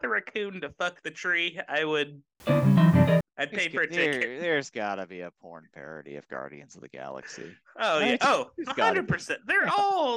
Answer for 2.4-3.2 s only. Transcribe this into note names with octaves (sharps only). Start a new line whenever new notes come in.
D3 B3 D4 E4 C5 D5
C#3 G3 C#4
E3 F#3 D#4 E5 C6
F#2 C3 D#3 E3 G3 D4
E3 G#4 A#4 D5 D#5